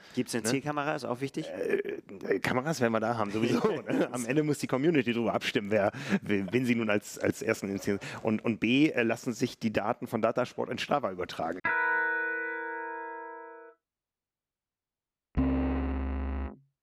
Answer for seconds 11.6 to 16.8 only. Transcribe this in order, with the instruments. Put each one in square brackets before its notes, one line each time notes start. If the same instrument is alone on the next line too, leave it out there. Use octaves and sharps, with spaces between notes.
[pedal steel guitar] E4 A#4 B4
[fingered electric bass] C#2 C4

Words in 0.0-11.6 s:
Gibt es eine Zielkamera, ist auch wichtig. Äh, Kameras werden wir da haben, sowieso. ne? Am Ende muss die Community darüber abstimmen, wer, wen sie nun als, als ersten initiieren. Und, und B, äh, lassen sich die Daten von Datasport in Strava übertragen.